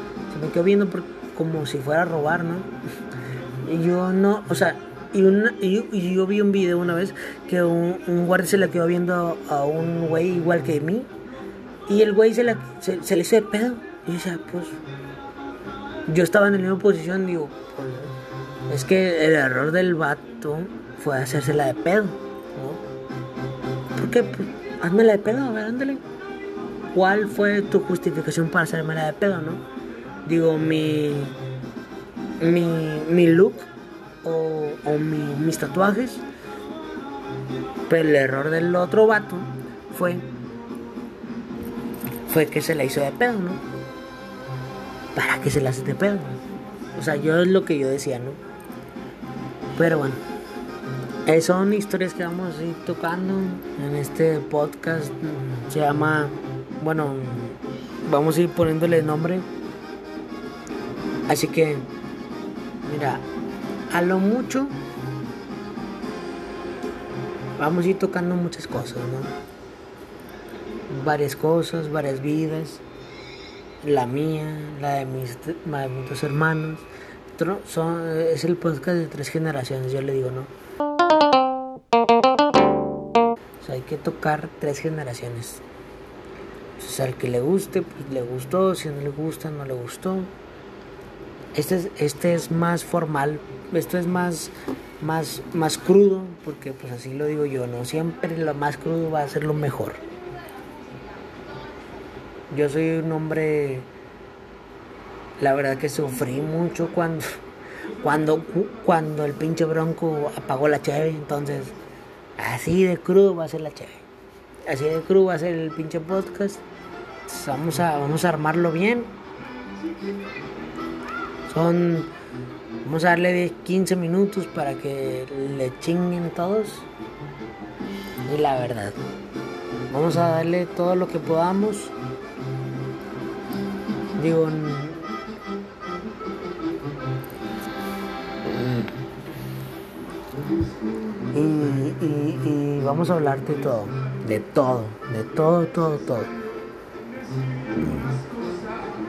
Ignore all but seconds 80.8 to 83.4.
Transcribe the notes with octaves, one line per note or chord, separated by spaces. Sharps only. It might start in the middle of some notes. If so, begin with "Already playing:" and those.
Already playing: D4
F4
D#4
D4
C4
A#3
A#3
C4
D4
D2 D3 G3 C4
A#3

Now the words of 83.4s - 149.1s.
Hay que tocar tres generaciones. O sea, al que le guste, pues le gustó, si no le gusta, no le gustó. Este es, este es más formal, esto es más, más, más crudo, porque pues así lo digo yo, no siempre lo más crudo va a ser lo mejor. Yo soy un hombre, la verdad que sufrí mucho cuando, cuando, cuando el pinche bronco apagó la cheve, entonces así de crudo va a ser la cheve, así de crudo va a ser el pinche podcast. Vamos a, vamos a armarlo bien. Son. Vamos a darle 10, 15 minutos para que le chinguen todos. Y la verdad. Vamos a darle todo lo que podamos. Digo. Y, y, y vamos a hablar de todo. De todo. De todo, todo, todo.